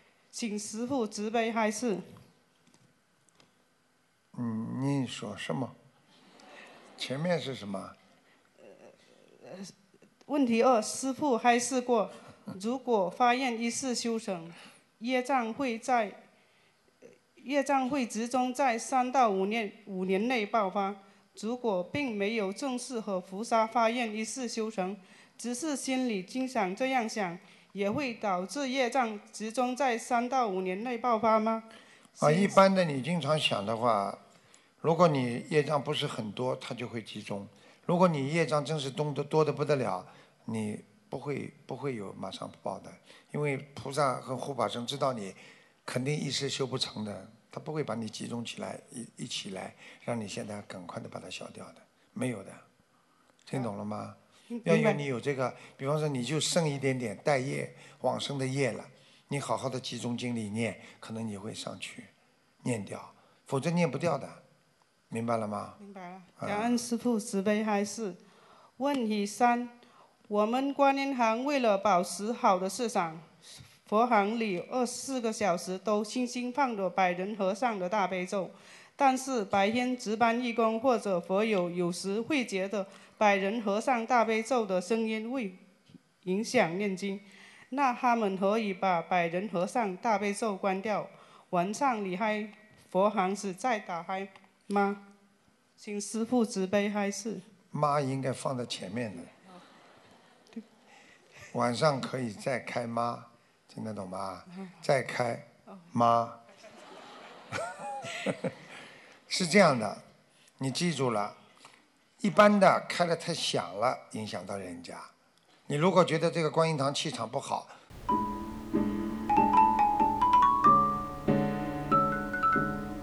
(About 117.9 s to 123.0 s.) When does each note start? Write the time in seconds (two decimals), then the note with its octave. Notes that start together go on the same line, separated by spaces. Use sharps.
118.09 A2 G#3 D4 B5
118.73 A2 G#3 D4
119.29 G#5
119.37 A2 G#3 D4 A5
119.53 B5
119.57 A5
119.79 G#5
120.00 A2 G#3 D4 A5
120.22 B5
120.33 B5
120.42 C#6
120.64 D3 G#3 C#4 D6
121.28 D3 G#3 C#4
121.91 D3 G#3 C#4 E6
122.12 F#6
122.33 F#6
122.43 E6
122.53 D3 G#3 C#4 F#6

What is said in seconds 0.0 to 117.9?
请师父慈悲开示。嗯，你说什么？前面是什么？呃问题二：师父开示过，如果发愿一世修成，业障会在业障会集中在三到五年五年内爆发。如果并没有正式和菩萨发愿一世修成，只是心里经常这样想，也会导致业障集中在三到五年内爆发吗？啊，一般的你经常想的话，如果你业障不是很多，它就会集中；如果你业障真是多的多的不得了，你不会不会有马上报的，因为菩萨和护法神知道你肯定一时修不成的，他不会把你集中起来一一起来，让你现在赶快的把它消掉的，没有的，听懂了吗？要因为你有这个，比方说你就剩一点点待业往生的业了，你好好的集中精力念，可能你会上去念掉，否则念不掉的，明白了吗？明白了，啊感恩师父慈悲开示。问题三：我们观音堂为了保持好的市场，佛堂里二十四个小时都轻轻放着百人和尚的大悲咒，但是白天值班义工或者佛友有时会觉得百人和尚大悲咒的声音会影响念经，那他们可以把百人和尚大悲咒关掉，晚上离开佛堂时再打开吗？请师父慈悲开示。妈应该放在前面的，晚上可以再开妈，听得懂吗？再开妈，是这样的，你记住了，一般的开的太响了，影响到人家。你如果觉得这个观音堂气场不好，